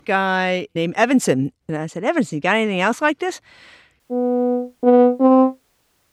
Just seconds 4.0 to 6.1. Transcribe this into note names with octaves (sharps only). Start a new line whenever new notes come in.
B3
B3
C4